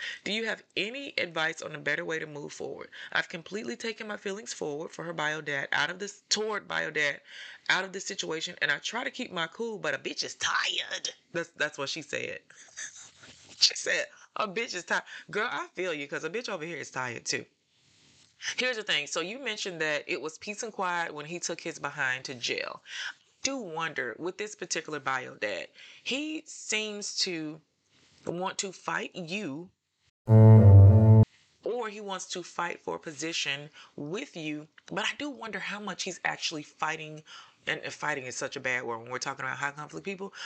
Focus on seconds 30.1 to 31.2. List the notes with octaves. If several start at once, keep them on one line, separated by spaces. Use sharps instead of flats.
A2
G2
A2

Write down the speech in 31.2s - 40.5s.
or he wants to fight for a position with you. But I do wonder how much he's actually fighting. And fighting is such a bad word when we're talking about high conflict people.